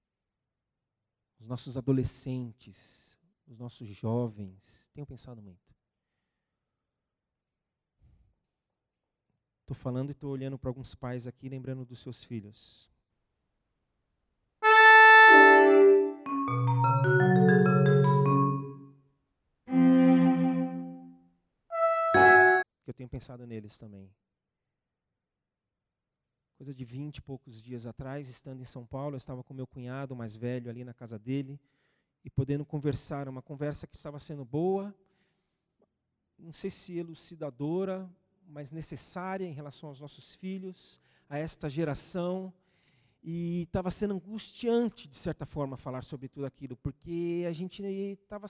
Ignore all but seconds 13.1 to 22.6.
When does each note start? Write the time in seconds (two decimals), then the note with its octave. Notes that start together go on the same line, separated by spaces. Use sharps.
14.64 A4
15.29 D4 E4 G4
16.26 C#4
16.48 B2
16.67 A#5
16.84 C#3
17.04 F#4
17.20 F#3
17.36 A4
17.49 G#4
17.66 C#3
17.86 G#4
18.04 B5
18.26 C#4
19.70 F3 C4
21.73 E5
22.14 F#4 G#5 G#6